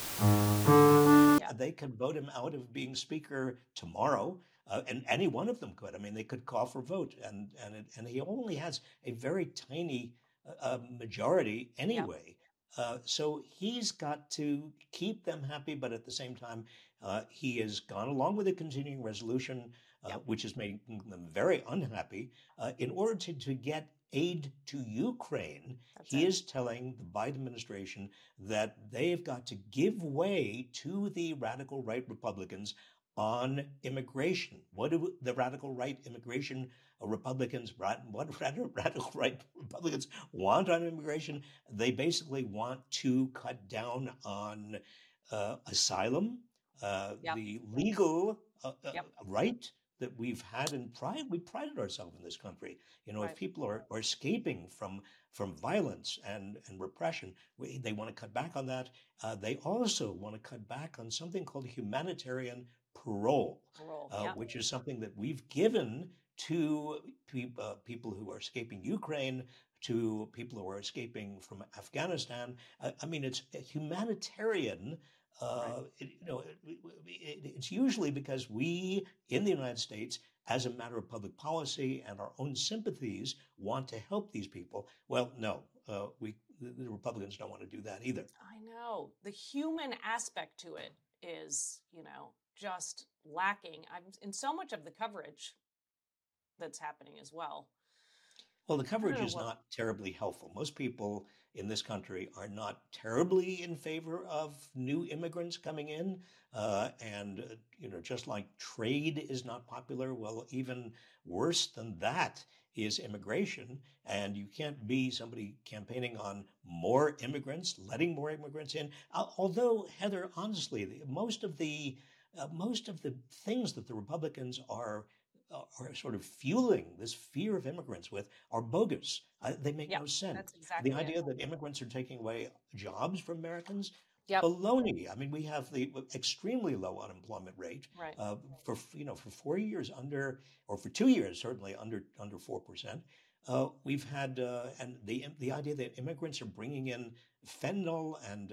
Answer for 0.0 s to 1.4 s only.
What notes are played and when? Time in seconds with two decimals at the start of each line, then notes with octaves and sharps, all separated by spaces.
0.19 G#2
0.66 D3
1.07 D4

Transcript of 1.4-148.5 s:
Yeah. They could vote him out of being speaker tomorrow, uh, and any one of them could. I mean, they could call for vote, and and it, and he only has a very tiny uh, uh, majority anyway. Uh, so he's got to keep them happy, but at the same time, uh, he has gone along with the continuing resolution, uh, Yeah. which is making them very unhappy. Uh, in order to, to get aid to Ukraine, That's he it. is telling the Biden administration that they've got to give way to the radical right Republicans on immigration. What do the radical right immigration Republicans, what radical right Republicans want on immigration? They basically want to cut down on uh, asylum, uh, Yep. the legal uh, uh, Yep. right that we've had in pride. We prided ourselves in this country. You know, if people are, are escaping from from violence and and repression, we, they want to cut back on that. Uh, they also want to cut back on something called humanitarian parole, Parole, uh, yeah. which is something that we've given to pe- uh, people who are escaping Ukraine, to people who are escaping from Afghanistan. Uh, I mean, it's a humanitarian. Uh, it- you know, it- it- it's usually because we in the United States, as a matter of public policy and our own sympathies, want to help these people. Well, no, uh, we the Republicans don't want to do that either. I know. The human aspect to it is, you know, just lacking. I'm in so much of the coverage that's happening as well. Well, the coverage is what- not terribly helpful. Most people in this country are not terribly in favor of new immigrants coming in. Uh, and, uh, you know, just like trade is not popular, well, even worse than that is immigration. And you can't be somebody campaigning on more immigrants, letting more immigrants in. Al- Although, Heather, honestly, the- most of the uh, most of the things that the Republicans are uh, are sort of fueling this fear of immigrants with are bogus. Uh, they make Yeah, no sense. That's exactly The it. idea that immigrants are taking away jobs from Americans, Yep. baloney. I mean, we have the extremely low unemployment rate Right. uh, for you know for four years under, or for two years certainly under under four percent. Uh, we've had uh, and the the idea that immigrants are bringing in fentanyl and